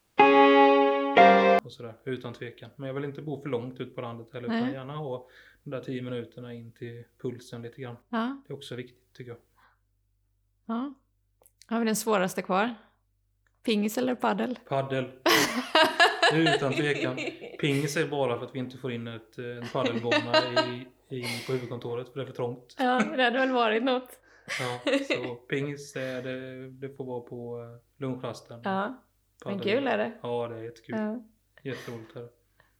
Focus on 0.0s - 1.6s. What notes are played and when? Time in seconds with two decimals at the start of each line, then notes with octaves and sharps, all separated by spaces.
0.19 C#4 G#4
1.17 G3 A#4 C5 F5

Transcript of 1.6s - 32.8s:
och sådär. Utan tvekan. Men jag vill inte bo för långt ut på landet heller. Nej. Utan gärna ha de där tio minuterna in till pulsen lite grann. ja. Det är också viktigt tycker jag. ja. Har vi den svåraste kvar? Pingis eller paddel? Paddel. Utan tvekan. Pingis är bara för att vi inte får in ett, en paddelbana i, i, på huvudkontoret för det är för trångt. Ja, det hade väl varit något. Ja, så pingis är det, det får vara på eh, lunchrasten. Ja, men kul är det. Ja, det är jättekul. Ja. Jätteroligt är det.